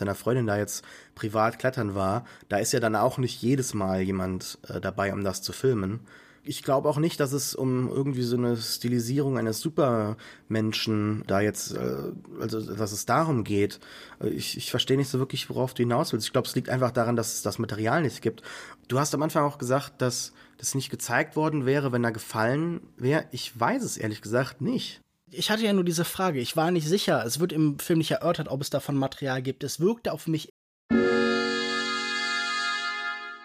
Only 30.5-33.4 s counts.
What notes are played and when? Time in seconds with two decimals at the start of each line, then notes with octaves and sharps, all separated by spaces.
30.91 A#3 C#4 F4 F#4 G#4